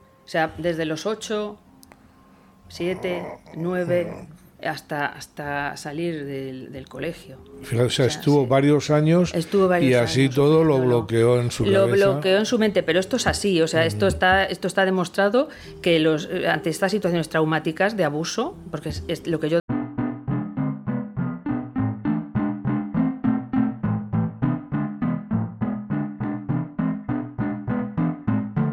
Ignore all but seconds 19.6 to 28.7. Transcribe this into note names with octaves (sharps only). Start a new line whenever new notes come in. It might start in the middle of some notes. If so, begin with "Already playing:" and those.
B2 B3 D4
B2 B3 D4
C3 F3 G#3 D4
D3 G#3 C4
C3 G#3 B3
C3 F3 B3
B2 B3 D4
A2 G#3 C4
E3 A3 D4
B2 G#3 B3 D4
C3 G#3 D4
E3 A3 C4
B2 A3 C4
B2 A3 C4
A2 E3 G#3
A2 E3 A3
C3 E3 B3 D4
D3 G#3 D4
C3 E3 G#3 B3
A2 F3 A3
B2 G#3 B3
D3 G#3 D4
B2 G#3 B3 D4
C3 E3 B3 D4
E3 G#3 C4
B2 B3 D4
B2 G#3 D4
B2 G#3 B3
E3 B3 D4
A2 G#3 C4
D3 F3 A3